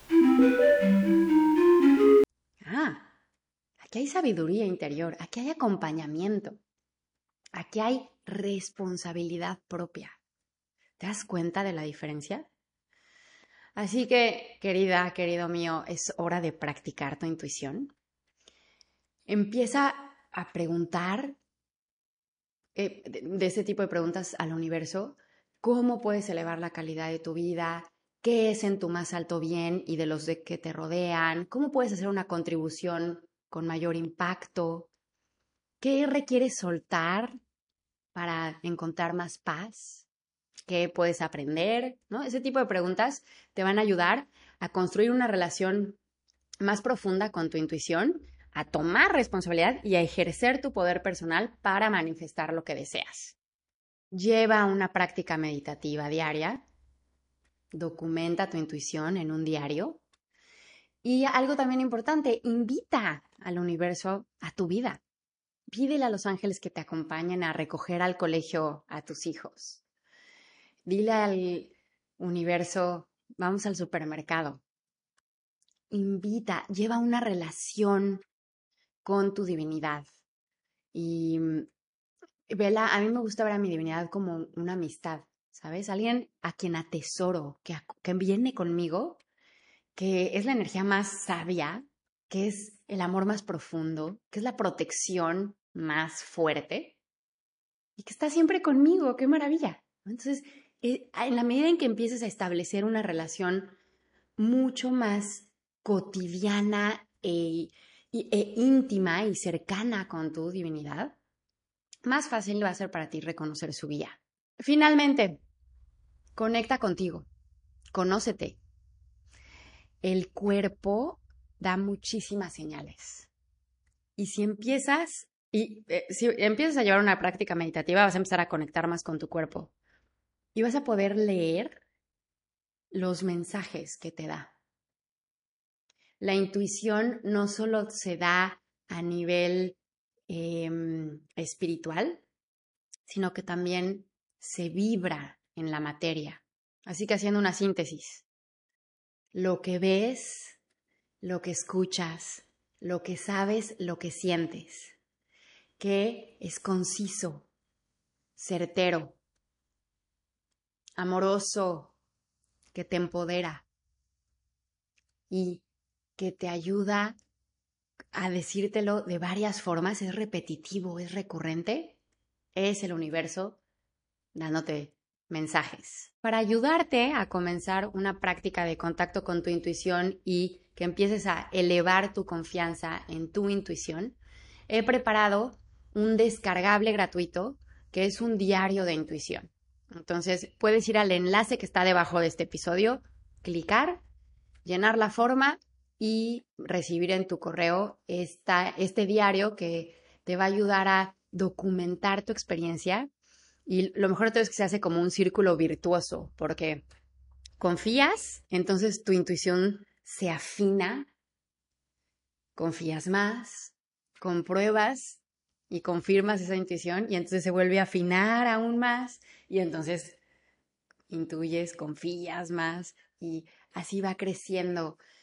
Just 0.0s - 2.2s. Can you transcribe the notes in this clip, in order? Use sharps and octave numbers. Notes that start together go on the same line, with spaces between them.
E4
C4
B4
D5
G3
E4
D#4
F4
C#4
G#4